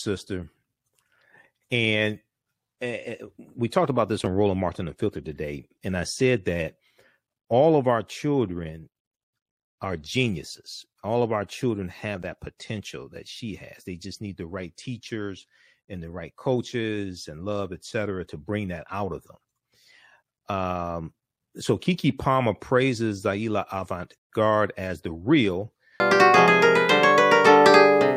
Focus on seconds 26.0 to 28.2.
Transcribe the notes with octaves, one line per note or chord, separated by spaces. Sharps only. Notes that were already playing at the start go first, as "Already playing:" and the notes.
Already playing: B2 G3 F4
G4
F#4
C3 F3 G#3 G#4
G#4
A#4
B4
D3 G3 C5
C#5
B4
A#4
D3 G3 A4
G4
G#4
C3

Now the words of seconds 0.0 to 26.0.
sister, and uh, we talked about this on Roland Martin Unfiltered today, and I said that all of our children are geniuses. All of our children have that potential that she has. They just need the right teachers and the right coaches and love, etc., to bring that out of them. Um, so Keke Palmer praises Zaila Avant Garde as the real